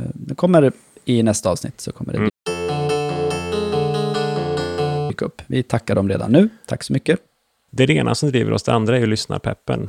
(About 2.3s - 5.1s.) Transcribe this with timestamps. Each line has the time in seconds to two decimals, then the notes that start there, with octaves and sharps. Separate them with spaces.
2.46 F2 A4
2.69 D3
2.89 D3 A4
3.09 F2
3.31 F2 A4
3.52 G#3
3.72 D3
3.94 G#3
4.14 D3 D4
4.36 F2
4.57 F2 D4
4.78 D3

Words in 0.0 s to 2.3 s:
det kommer i nästa avsnitt så kommer det Mm.